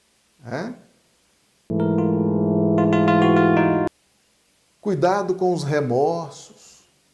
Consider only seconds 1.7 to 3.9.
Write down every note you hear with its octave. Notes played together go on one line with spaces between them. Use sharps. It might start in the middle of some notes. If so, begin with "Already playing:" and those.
Already playing: G#2 E3 A3
A#4
F4
F4
F4
F4
F#4
F4
D#4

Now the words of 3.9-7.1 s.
Cuidado com os remorsos,